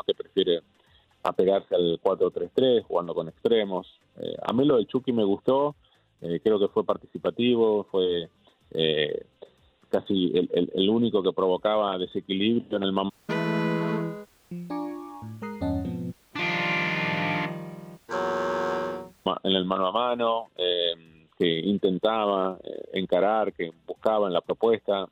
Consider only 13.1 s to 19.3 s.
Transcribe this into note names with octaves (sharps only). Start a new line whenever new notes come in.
E3 G#3 A3 B4
F3
D4 F4 G#5 A#5 C#6 D6
A2
G#3 A#4 A#5 D#6 F#6 C7
E2 G2 C#4 D#5 F#5 A5
G#2 B2 F3 B3 C4
D#3 F3 G3 D4 F4
E2 A#2 F#3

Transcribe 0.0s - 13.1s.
que prefiere apegarse al 4-3-3, jugando con extremos. Eh, a mí lo del Chucky me gustó, eh, creo que fue participativo, fue casi el, el, único que provocaba desequilibrio en el,